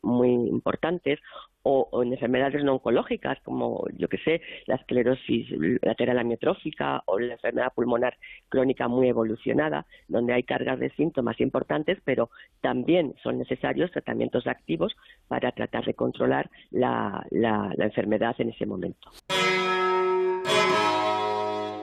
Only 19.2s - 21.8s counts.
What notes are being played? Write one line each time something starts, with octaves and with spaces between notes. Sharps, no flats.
F#3 A#3
B2 F#3 G#3
G#2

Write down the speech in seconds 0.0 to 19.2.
muy importantes, o, en enfermedades no oncológicas, como, yo que sé, la esclerosis lateral amiotrófica o la enfermedad pulmonar crónica muy evolucionada, donde hay cargas de síntomas importantes, pero también son necesarios tratamientos activos para tratar de controlar la, la, enfermedad en ese momento.